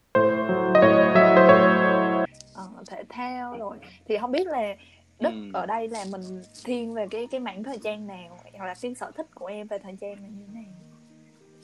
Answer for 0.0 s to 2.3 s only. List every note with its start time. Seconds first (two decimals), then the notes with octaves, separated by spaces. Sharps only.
0.15 A2 C5
0.49 F#3
0.75 D#5
0.82 A2 C#5
1.15 F#3 E5
1.37 C5
1.49 A2 C#5